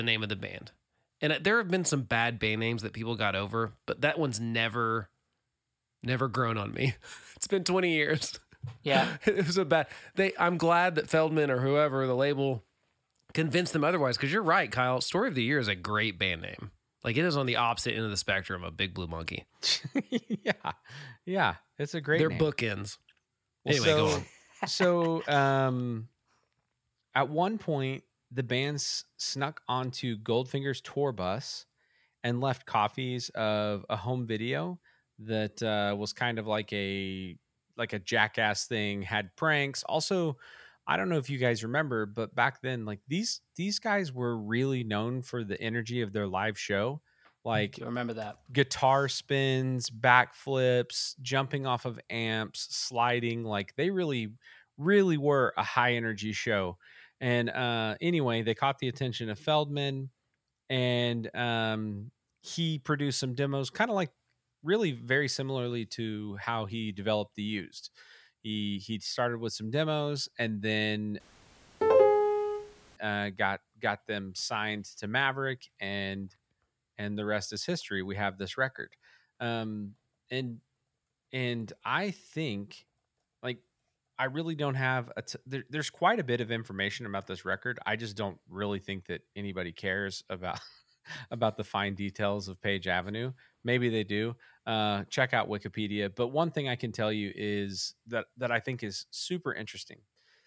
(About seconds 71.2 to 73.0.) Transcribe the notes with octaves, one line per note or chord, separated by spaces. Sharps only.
A4
C5
G#4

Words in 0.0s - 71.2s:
name of the band. And there have been some bad band names that people got over, but that one's never, never grown on me. It's been 20 years. Yeah. it was a bad. They. I'm glad that Feldmann or whoever the label convinced them otherwise. Because you're right, Kyle. Story of the Year is a great band name. Like it is on the opposite end of the spectrum of Big Blue Monkey. yeah, yeah, it's a great. They're name. bookends. Well, Anyway, go on. so, um, at one point, the band snuck onto Goldfinger's tour bus and left copies of a home video that uh, was kind of like a like a jackass thing. Had pranks. Also, I don't know if you guys remember, but back then, like these these guys were really known for the energy of their live show. Like remember that? guitar spins, backflips, jumping off of amps, sliding. Like they really, really were a high energy show. And uh, anyway, they caught the attention of Feldmann, and um, he produced some demos, kind of like really very similarly to how he developed the used. He he started with some demos and then